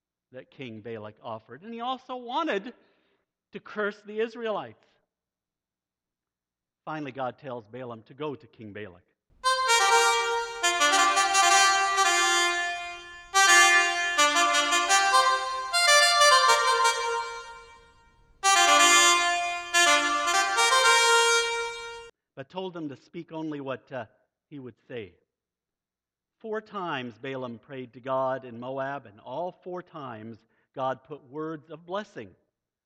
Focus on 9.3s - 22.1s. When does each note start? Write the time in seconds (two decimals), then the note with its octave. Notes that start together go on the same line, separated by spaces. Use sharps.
9.45 C5
9.69 A#4
9.80 G4
9.91 A#4
10.64 F4
10.81 D4
10.92 G4
10.98 F4
11.16 G4
11.34 G4
11.42 F4
11.50 G4
11.97 G4
12.05 F4
13.35 G4
13.48 F4
14.18 D4
14.36 F4
14.54 D4
14.72 F4
14.90 G4
15.13 C5
15.74 F5
15.88 D5
16.01 F5
16.21 D5
16.32 C5
16.48 A#4
16.67 C5
16.84 A#4
18.44 G4
18.56 F4
18.67 D4
18.79 F4
19.74 F4
19.86 D4
20.27 F4
20.34 G4
20.57 A#4
20.71 C5
20.84 A#4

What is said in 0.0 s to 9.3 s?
that King Balak offered, and he also wanted to curse the Israelites. Finally, God tells Balaam to go to King Balak,